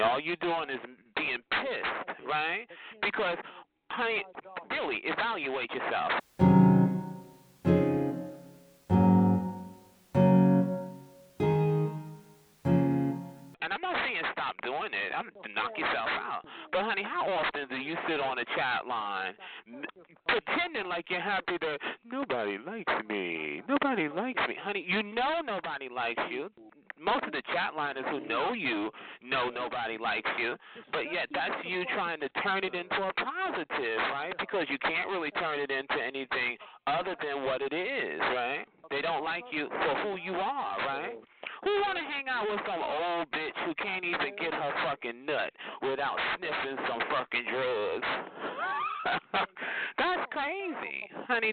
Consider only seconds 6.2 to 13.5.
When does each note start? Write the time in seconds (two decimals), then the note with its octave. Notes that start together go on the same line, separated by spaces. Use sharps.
6.39 C3 D#3 F#3 C#4 G#4
7.65 C#3 F3 C4 D#4 G#4
8.90 G#2 F#3 A#3 C#4
10.15 C#3 F#3 A#3 C#4
11.40 D#3 G#3 D#4 G#4
12.65 C#3 F3 A#3 C#4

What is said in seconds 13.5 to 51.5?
And I'm not saying stop doing it. I'm knock yourself out. But honey, how often do you sit on a chat line pretending like you're happy that nobody likes me, nobody likes me, honey? You know nobody likes you. Most of the chat liners who know you know nobody likes you, but yet that's you trying to turn it into a positive, right? Because you can't really turn it into anything other than what it is, right? They don't like you for who you are, right? Who want to hang out with some old bitch who can't even get her fucking nut without sniffing some fucking drugs? that's crazy, honey.